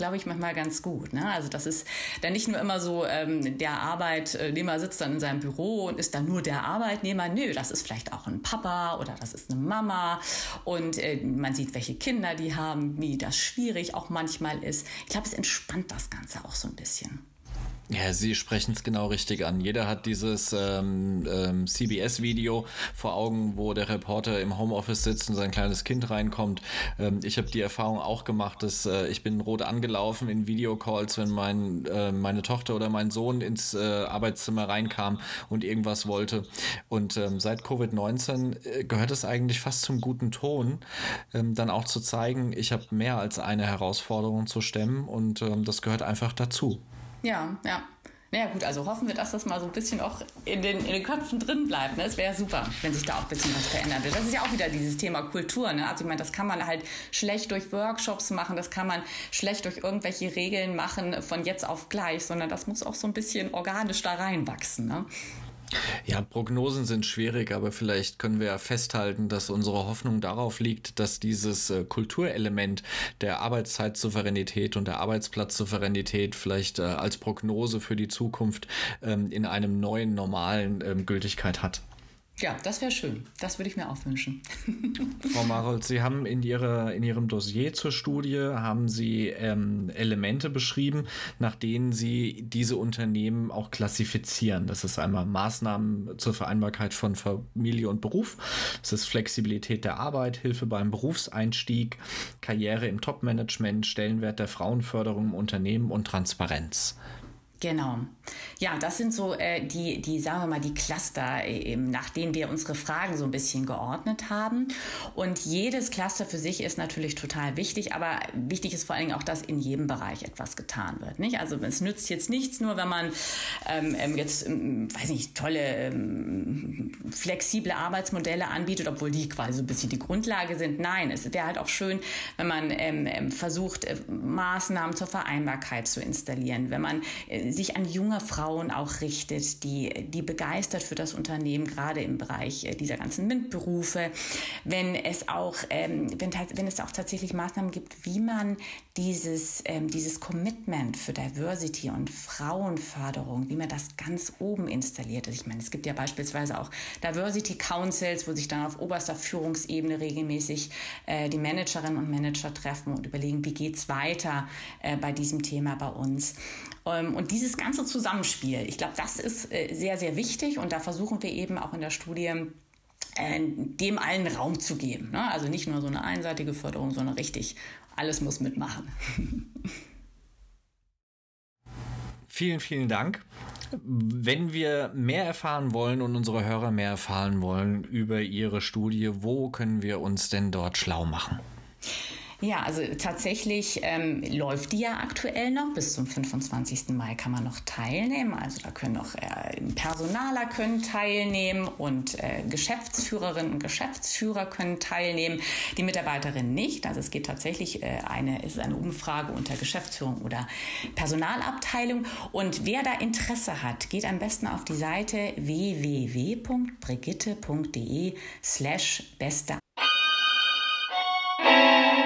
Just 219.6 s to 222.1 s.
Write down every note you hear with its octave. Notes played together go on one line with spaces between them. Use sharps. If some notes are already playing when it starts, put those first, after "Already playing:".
D#6 F#6 G6
F#5 C#6
C4 C#4 E4 A5 A#5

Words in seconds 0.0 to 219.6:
glaube ich, manchmal ganz gut. Ne? Also das ist dann nicht nur immer so, ähm, der Arbeitnehmer sitzt dann in seinem Büro und ist dann nur der Arbeitnehmer. Nö, das ist vielleicht auch ein Papa oder das ist eine Mama und äh, man sieht, welche Kinder die haben, wie das schwierig auch manchmal ist. Ich glaube, es entspannt das Ganze auch so ein bisschen. Ja, Sie sprechen es genau richtig an. Jeder hat dieses ähm, ähm, CBS-Video vor Augen, wo der Reporter im Homeoffice sitzt und sein kleines Kind reinkommt. Ähm, ich habe die Erfahrung auch gemacht, dass äh, ich bin rot angelaufen in Videocalls, wenn mein, äh, meine Tochter oder mein Sohn ins äh, Arbeitszimmer reinkam und irgendwas wollte. Und ähm, seit Covid-19 äh, gehört es eigentlich fast zum guten Ton, ähm, dann auch zu zeigen, ich habe mehr als eine Herausforderung zu stemmen und ähm, das gehört einfach dazu. Ja, ja. Naja gut, also hoffen wir, dass das mal so ein bisschen auch in den, in den Köpfen drin bleibt. Ne? Es wäre super, wenn sich da auch ein bisschen was verändern wird. Das ist ja auch wieder dieses Thema Kultur. Ne? Also ich meine, das kann man halt schlecht durch Workshops machen, das kann man schlecht durch irgendwelche Regeln machen von jetzt auf gleich, sondern das muss auch so ein bisschen organisch da reinwachsen. Ne? Ja, Prognosen sind schwierig, aber vielleicht können wir festhalten, dass unsere Hoffnung darauf liegt, dass dieses äh, Kulturelement der Arbeitszeit-Souveränität und der Arbeitsplatz-Souveränität vielleicht äh, als Prognose für die Zukunft ähm, in einem neuen normalen ähm, Gültigkeit hat. Ja, das wäre schön. Das würde ich mir auch wünschen. Frau Marold, Sie haben in, ihre, in Ihrem Dossier zur Studie haben Sie ähm, Elemente beschrieben, nach denen Sie diese Unternehmen auch klassifizieren. Das ist einmal Maßnahmen zur Vereinbarkeit von Familie und Beruf. Das ist Flexibilität der Arbeit, Hilfe beim Berufseinstieg, Karriere im Topmanagement, Stellenwert der Frauenförderung im Unternehmen und Transparenz. Genau. Ja, das sind so äh, die, die, sagen wir mal, die Cluster, äh, nach denen wir unsere Fragen so ein bisschen geordnet haben. Und jedes Cluster für sich ist natürlich total wichtig, aber wichtig ist vor allen Dingen auch, dass in jedem Bereich etwas getan wird. Nicht? Also es nützt jetzt nichts, nur wenn man ähm, ähm jetzt, ähm, weiß nicht, tolle ähm, flexible Arbeitsmodelle anbietet, obwohl die quasi so ein bisschen die Grundlage sind. Nein, es wäre halt auch schön, wenn man ähm, ähm versucht, äh, Maßnahmen zur Vereinbarkeit zu installieren, wenn man äh, sich an junge Frauen auch richtet, die, die begeistert für das Unternehmen, gerade im Bereich äh, dieser ganzen MINT-Berufe. Wenn es auch, ähm, wenn, wenn es auch tatsächlich Maßnahmen gibt, wie man dieses, ähm, dieses Commitment für Diversity und Frauenförderung, wie man das ganz oben installiert. Also ich meine, es gibt ja beispielsweise auch Diversity Councils, wo sich dann auf oberster Führungsebene regelmäßig äh, die Managerinnen und Manager treffen und überlegen, wie geht's weiter äh, bei diesem Thema bei uns. Ähm, und dieses ganze Zusammenspiel, ich glaube, das ist äh, sehr, sehr wichtig und da versuchen wir eben auch in der Studie, äh, dem allen Raum zu geben. Ne? Also nicht nur so eine einseitige Förderung, sondern richtig, alles muss mitmachen. Vielen, vielen Dank. Wenn wir mehr erfahren wollen und unsere Hörer mehr erfahren wollen über Ihre Studie, wo können wir uns denn dort schlau machen? Ja, also tatsächlich ähm, läuft die ja aktuell noch. Bis zum 25. Mai kann man noch teilnehmen. Also da können auch äh, Personaler können teilnehmen und äh, Geschäftsführerinnen und Geschäftsführer können teilnehmen. Die Mitarbeiterinnen nicht. Also es geht tatsächlich äh, eine ist eine Umfrage unter Geschäftsführung oder Personalabteilung. Und wer da Interesse hat, geht am besten auf die Seite www.brigitte.de slash beste